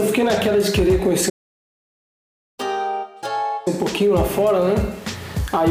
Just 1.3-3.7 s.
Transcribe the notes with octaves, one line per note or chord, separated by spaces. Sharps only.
G#3 G4 A#4 D#5 F5 G5
A4 C#5 E5 F5 G#5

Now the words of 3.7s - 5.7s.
um pouquinho lá fora, né? Aí